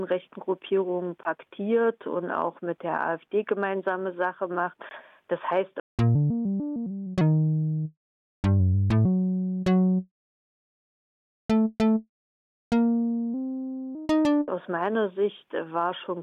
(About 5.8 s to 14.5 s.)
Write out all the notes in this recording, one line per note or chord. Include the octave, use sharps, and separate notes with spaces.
A#2
D3
A#3
G3
D4
A#3
F#3
G3
F#3
F#3
D#3
G2
F#2
G2
A2
F#3
F#3
A3
A3
A#3
C4
D#4
D#4
D4